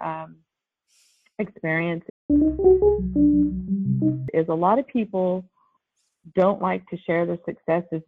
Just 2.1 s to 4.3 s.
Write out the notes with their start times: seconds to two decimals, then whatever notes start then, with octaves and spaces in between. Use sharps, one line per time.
2.30 C2 D4
2.41 D#4
2.48 C2
2.59 G4
2.64 C2 F#4
2.82 C2 G#4
2.98 F#3
3.16 C2 D4
3.33 F#3
3.51 F#3
3.68 G3
3.85 C3
4.02 C3 D#4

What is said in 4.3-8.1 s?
Is a lot of people don't like to share their successes